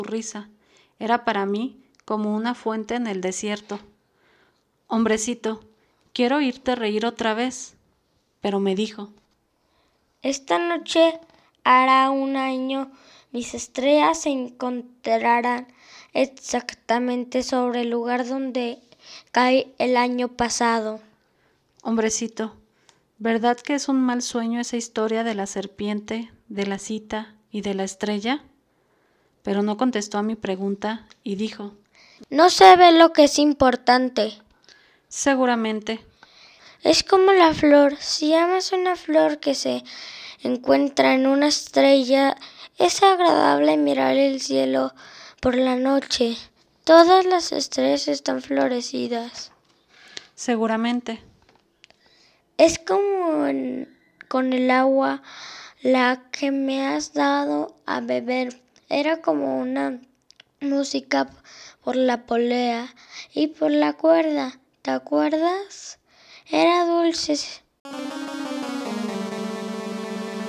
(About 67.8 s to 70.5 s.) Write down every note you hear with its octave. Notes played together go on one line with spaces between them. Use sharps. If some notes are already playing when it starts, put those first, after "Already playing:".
C#4
C4 D4
C#4 D#4
C#4 D#4
C4 D4
B3 C#4
G#3 A#3
G3 A3
G3 A3